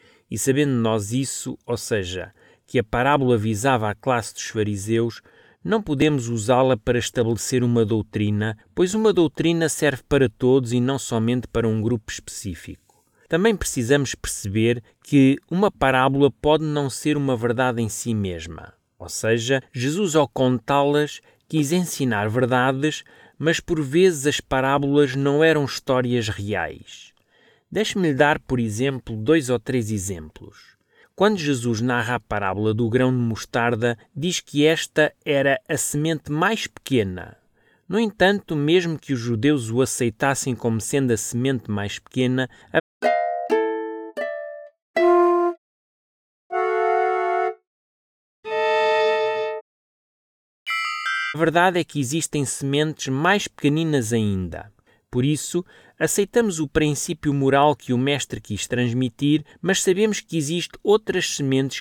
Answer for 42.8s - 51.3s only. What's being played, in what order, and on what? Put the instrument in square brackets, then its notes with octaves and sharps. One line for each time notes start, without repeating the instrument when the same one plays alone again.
[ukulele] B4 D#5 F5
E4 A4
D5 E5
[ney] F4 [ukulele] E5
[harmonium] F#4 A4 F5 F#5
[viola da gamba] A4 D#5
[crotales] E6 B6 C7 D7 F#7
D#6
E6 F6 G6